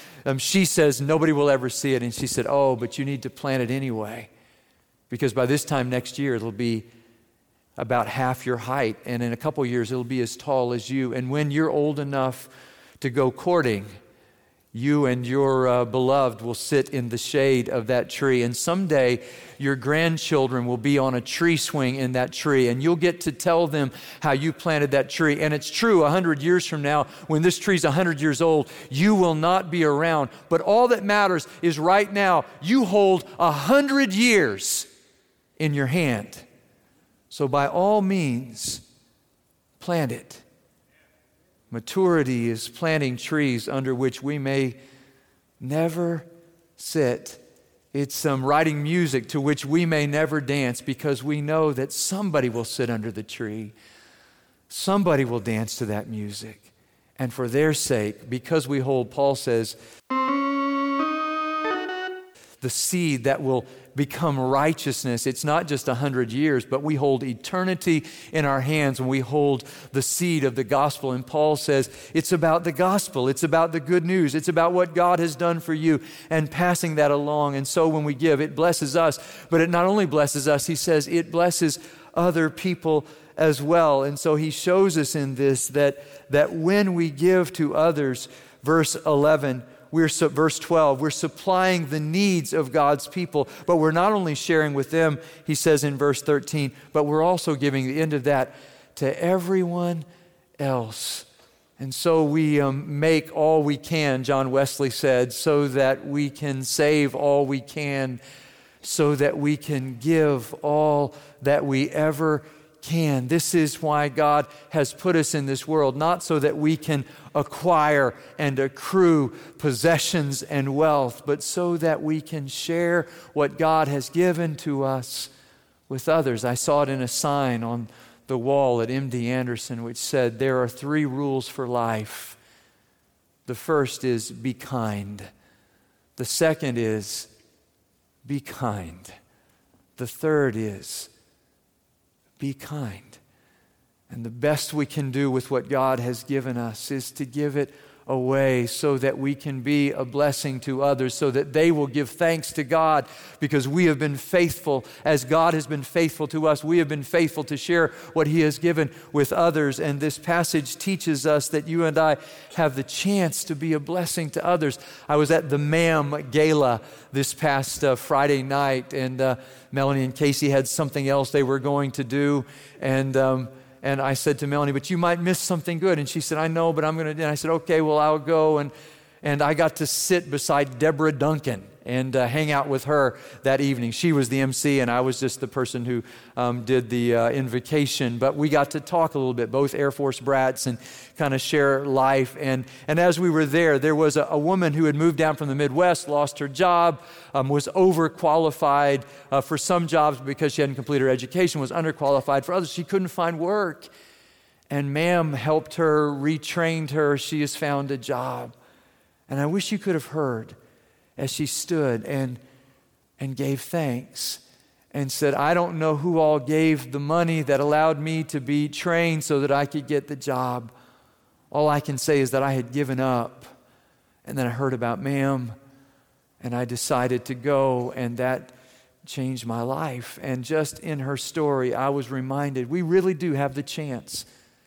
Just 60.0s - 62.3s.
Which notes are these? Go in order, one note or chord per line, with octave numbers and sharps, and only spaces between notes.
C4
C#4
D#4
A4
F#4
F#4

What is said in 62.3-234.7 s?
the seed that will become righteousness. It's not just a hundred years, but we hold eternity in our hands when we hold the seed of the gospel. And Paul says it's about the gospel. It's about the good news. It's about what God has done for you and passing that along. And so when we give, it blesses us, but it not only blesses us, he says it blesses other people as well. And so he shows us in this that, that when we give to others, verse 11, we're, verse 12, we're supplying the needs of God's people, but we're not only sharing with them, he says in verse 13, but we're also giving the end of that to everyone else. And so we um, make all we can, John Wesley said, so that we can save all we can, so that we can give all that we ever can. This is why God has put us in this world, not so that we can acquire and accrue possessions and wealth, but so that we can share what God has given to us with others. I saw it in a sign on the wall at MD Anderson, which said, There are three rules for life. The first is be kind, the second is be kind, the third is be kind. And the best we can do with what God has given us is to give it away so that we can be a blessing to others, so that they will give thanks to God because we have been faithful as God has been faithful to us. We have been faithful to share what He has given with others. And this passage teaches us that you and I have the chance to be a blessing to others. I was at the MAM Gala this past uh, Friday night, and uh, Melanie and Casey had something else they were going to do. And um, and I said to Melanie, but you might miss something good. And she said, I know, but I'm going to. And I said, okay, well, I'll go. And, and I got to sit beside Deborah Duncan and uh, hang out with her that evening. She was the MC, and I was just the person who um, did the uh, invocation. But we got to talk a little bit, both Air Force brats, and kind of share life. And, and as we were there, there was a, a woman who had moved down from the Midwest, lost her job, um, was overqualified uh, for some jobs because she hadn't completed her education, was underqualified for others. She couldn't find work. And MAM helped her, retrained her. She has found a job. And I wish you could have heard as she stood and, and gave thanks and said, I don't know who all gave the money that allowed me to be trained so that I could get the job. All I can say is that I had given up. And then I heard about MAM, and I decided to go, and that changed my life. And just in her story, I was reminded we really do have the chance